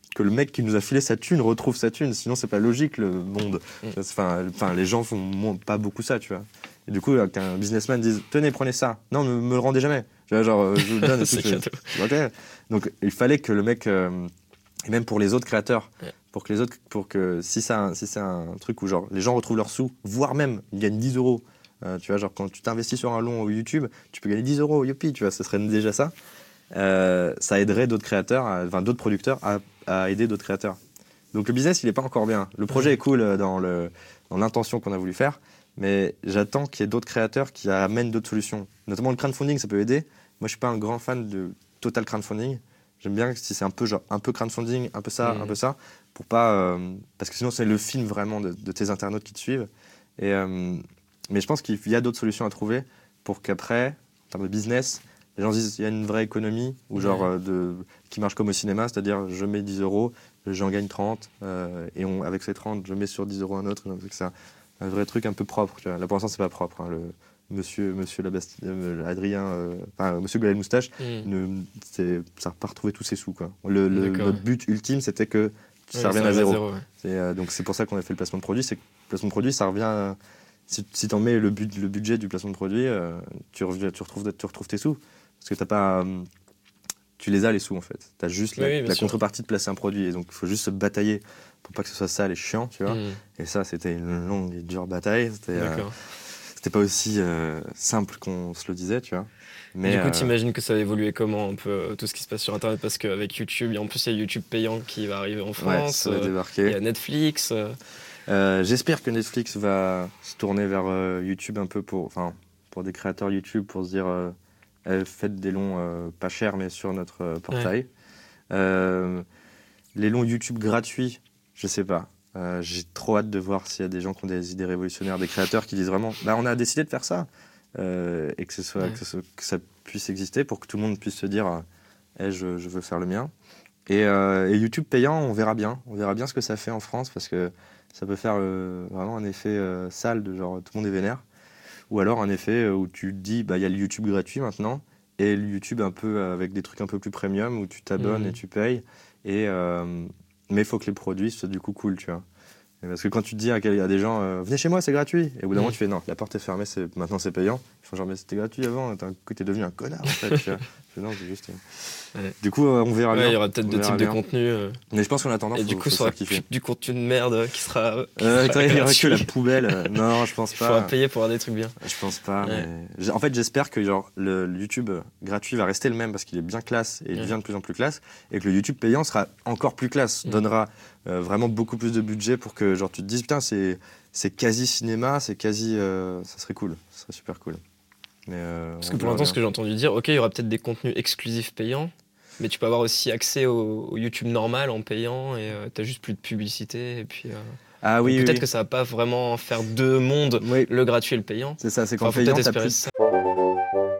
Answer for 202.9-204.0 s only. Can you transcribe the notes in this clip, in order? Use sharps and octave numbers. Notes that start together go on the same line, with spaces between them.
C5
A2 D5
F#2 G5
F#2 A5
F#2 A5
G5
G2 D5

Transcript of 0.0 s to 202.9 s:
que le mec qui nous a filé sa thune retrouve sa thune. Sinon, c'est pas logique le monde. Mm. Enfin, enfin, les gens font moins- pas beaucoup ça, tu vois. Et du coup, euh, qu'un businessman dise Tenez, prenez ça. Non, ne me le rendez jamais. Tu vois, genre, euh, je vous le donne. et tout. Donc, il fallait que le mec. euh, et même pour les autres créateurs, Ouais. Pour que les autres, pour que si c'est un, si c'est un truc où genre les gens retrouvent leurs sous, voire même ils gagnent 10 euros, euh, tu vois, genre quand tu t'investis sur un long au YouTube, tu peux gagner 10 euros, youpi, tu vois, ce serait déjà ça. Euh, ça aiderait d'autres créateurs, à- enfin d'autres producteurs à, à aider d'autres créateurs. Donc le business, il est pas encore bien. Le projet est cool euh, dans le dans l'intention qu'on a voulu faire, mais j'attends qu'il y ait d'autres créateurs qui amènent d'autres solutions. Notamment le crowdfunding, ça peut aider. Moi, je suis pas un grand fan de total crowdfunding. J'aime bien si c'est un peu genre un peu crowdfunding, un peu ça, un peu ça, pour pas euh, parce que sinon c'est le film vraiment de, de tes internautes qui te suivent. Et euh, mais je pense qu'il y a d'autres solutions à trouver pour qu'après, en termes de business, les gens se disent il y a une vraie économie ou genre Ouais. euh, de qui marche comme au cinéma, c'est-à-dire je mets 10 euros, j'en gagne 30 euh, et on, avec ces 30, je mets sur 10 euros un autre. Donc c'est un, un vrai truc un peu propre. Tu vois. Là pour l'instant c'est pas propre. hein, le Monsieur Monsieur euh, Adrien, euh, enfin Monsieur Goël Moustache Mm. ne, ça n'a pas retrouvé tous ses sous. Quoi. Le, notre but ultime, c'était que ça revienne à revient zéro. ouais. Euh, donc c'est pour ça qu'on a fait le placement de produit. C'est que le placement de produit, ça revient. à- si si tu en mets le, but, le budget du placement de produit, euh, tu, reviens- tu, retrouves, tu retrouves tes sous. Parce que t'as pas. euh, tu les as les sous en fait. Tu as juste la, Oui, contrepartie de placer un produit. Et donc il faut juste se batailler pour pas que ce soit sale et chiant, tu vois. Mm. Et ça, c'était une longue et dure bataille. C'était, euh, pas aussi euh, simple qu'on se le disait, tu vois. Mais du coup, euh, t'imagines que ça va évoluer comment un peu euh, tout ce qui se passe sur Internet? Parce qu'avec YouTube, et en plus il y a YouTube payant qui va arriver en ouais, France, ça va euh, il y débarquer. a Netflix. euh, J'espère que Netflix va se tourner vers euh, YouTube un peu pour, enfin, pour des créateurs YouTube pour se dire, eh, faites des longs pas chers mais sur notre portail. Les longs YouTube gratuits, je sais pas. Euh, J'ai trop hâte de voir s'il y a des gens qui ont des idées révolutionnaires, des créateurs qui disent vraiment, bah on a décidé de faire ça Euh, et que ce soit, Ouais. que, ce- que ça puisse exister pour que tout le monde puisse se dire, eh, je, je veux faire le mien. Et, euh, et YouTube payant, on verra bien. On verra bien ce que ça fait en France parce que ça peut faire euh, vraiment un effet sale de genre tout le monde est vénère. Ou alors un effet où tu te dis, bah il y a le YouTube gratuit maintenant et le YouTube un peu avec des trucs un peu plus premium où tu t'abonnes et tu payes. Et, mais il faut que les produits soient du coup cool, tu vois. Parce que quand tu te dis à, des gens, euh, venez chez moi, c'est gratuit. Et au bout d'un Mhm. moment, tu fais, non, la porte est fermée, c'est- maintenant c'est payant. Font genre, mais c'était gratuit avant, t'es devenu un connard en fait. tu vois. Non, c'est juste. euh. Ouais. Du coup, euh, on verra ouais, bien. il y aura peut-être deux types de bien. contenus. euh, Mais je pense qu'en attendant, et faut, du coup, ça se sera du contenu de merde qui sera. qui Euh, sera il y aura que la poubelle. Non, je pense Il faudra pas. payer pour avoir des trucs bien. Je pense pas. Ouais. mais- En fait, j'espère que genre, le, YouTube gratuit va rester le même parce qu'il est bien classe et il devient de plus en plus classe. Et que le YouTube payant sera encore plus classe. Mm. Donnera euh, vraiment beaucoup plus de budget pour que genre, tu te dises, putain, c'est, c'est quasi cinéma, c'est quasi. ça serait cool. Ça serait super cool. Mais, euh, Parce que pour l'instant, ce que j'ai entendu dire, ok, il y aura peut-être des contenus exclusifs payants, mais tu peux avoir aussi accès au, au YouTube normal en payant et euh, t'as juste plus de publicité. Et puis euh, Ah oui, peut-être oui. que ça va pas vraiment faire deux mondes, Oui, le gratuit et le payant. c'est ça, c'est qu'en Enfin, payant, t'as plus de ça.